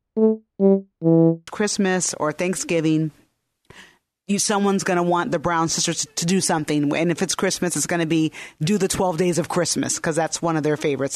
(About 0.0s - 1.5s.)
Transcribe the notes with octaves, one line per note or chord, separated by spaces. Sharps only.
A3
G3
E3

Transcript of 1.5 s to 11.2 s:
Christmas or Thanksgiving. You, someone's going to want the Brown sisters to do something, and if it's Christmas, it's going to be do the twelve days of Christmas because that's one of their favorites